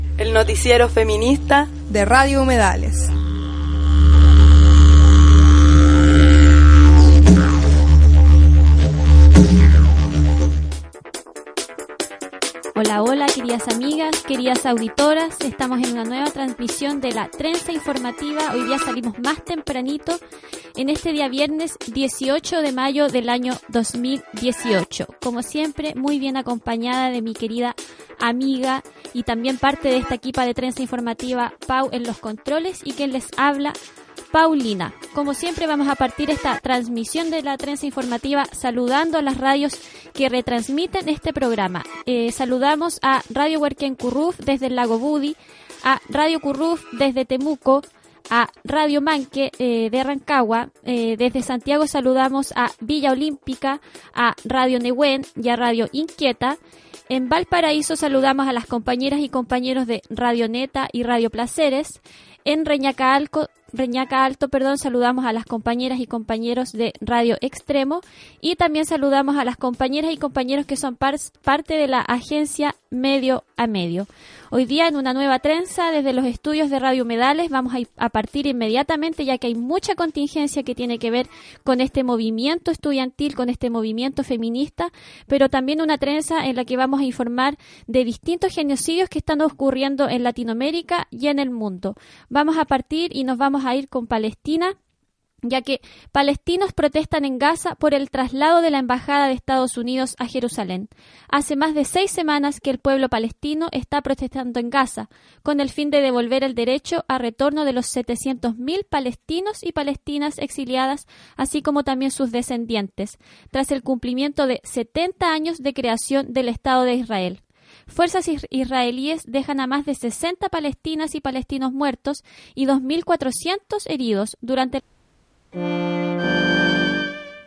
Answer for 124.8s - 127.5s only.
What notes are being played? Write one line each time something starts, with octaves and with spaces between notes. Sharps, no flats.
F3 D4
G1 D5 G6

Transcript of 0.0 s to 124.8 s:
El noticiero feminista de Radio Humedales. Hola, hola, queridas amigas, queridas auditoras. Estamos en una nueva transmisión de la trenza informativa. Hoy día salimos más tempranito en este día viernes 18 de mayo del año 2018. Como siempre, muy bien acompañada de mi querida amiga y también parte de esta equipa de trenza informativa, Pau en los controles y quien les habla, Paulina. Como siempre vamos a partir esta transmisión de la trenza informativa saludando a las radios que retransmiten este programa. Eh, saludamos a Radio Huerquén Curruf desde el lago Budi, a Radio Curruf desde Temuco, a Radio Manque eh, de Rancagua. Eh, desde Santiago saludamos a Villa Olímpica, a Radio Nehuen y a Radio Inquieta. En Valparaíso saludamos a las compañeras y compañeros de Radio Neta y Radio Placeres. En Reñaca, Alco, Reñaca Alto, perdón, saludamos a las compañeras y compañeros de Radio Extremo y también saludamos a las compañeras y compañeros que son parte de la agencia Medio a Medio. Hoy día en una nueva trenza desde los estudios de Radio Medales vamos a, a, partir inmediatamente ya que hay mucha contingencia que tiene que ver con este movimiento estudiantil, con este movimiento feminista, pero también una trenza en la que vamos a informar de distintos genocidios que están ocurriendo en Latinoamérica y en el mundo. Vamos a partir y nos vamos a ir con Palestina ya que palestinos protestan en Gaza por el traslado de la Embajada de Estados Unidos a Jerusalén. Hace más de seis semanas que el pueblo palestino está protestando en Gaza, con el fin de devolver el derecho a retorno de los 700.000 palestinos y palestinas exiliadas, así como también sus descendientes, tras el cumplimiento de 70 años de creación del Estado de Israel. Fuerzas israelíes dejan a más de 60 palestinas y palestinos muertos y 2.400 heridos durante